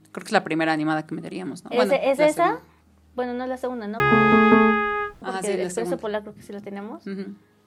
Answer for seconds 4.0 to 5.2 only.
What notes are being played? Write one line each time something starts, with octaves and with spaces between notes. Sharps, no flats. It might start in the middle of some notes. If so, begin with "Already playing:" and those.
Already playing: C#2 G#4
A3
A3
A3